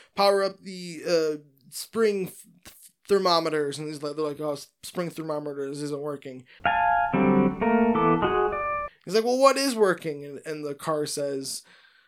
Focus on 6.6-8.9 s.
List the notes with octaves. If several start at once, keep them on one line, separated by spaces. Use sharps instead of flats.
F5 G#5 A5
D3 F#3 G3 C4
A3 A#3 A#4
E3 B3 A4 D6
G#3 F#4 G#4
D5